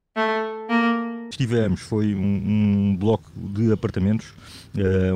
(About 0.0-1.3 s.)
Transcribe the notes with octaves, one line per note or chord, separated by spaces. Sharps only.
A3
A#3